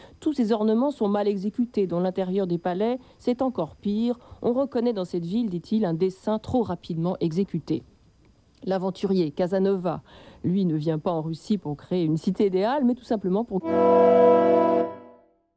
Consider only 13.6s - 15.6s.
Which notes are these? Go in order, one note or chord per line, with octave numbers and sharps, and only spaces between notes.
G2 B2 E4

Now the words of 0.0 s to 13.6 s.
Tous ces ornements sont mal exécutés. Dans l'intérieur des palais, c'est encore pire. On reconnaît dans cette ville, dit-il, un dessin trop rapidement exécuté. L'aventurier Casanova, lui, ne vient pas en Russie pour créer une cité idéale, mais tout simplement pour